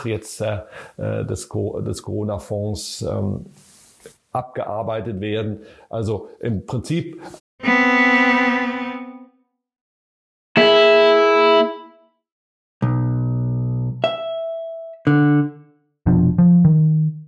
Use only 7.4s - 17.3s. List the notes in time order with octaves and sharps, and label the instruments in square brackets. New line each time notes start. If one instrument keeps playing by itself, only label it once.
[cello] B3 C4
[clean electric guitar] A#3 G#4 E5 [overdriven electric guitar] E4
[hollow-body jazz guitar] B1
E5
D3
[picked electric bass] F1 B2 F3 D4
F3
D#3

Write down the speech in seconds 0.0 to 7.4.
jetzt äh, des, des Corona-Fonds ähm, abgearbeitet werden. Also im Prinzip,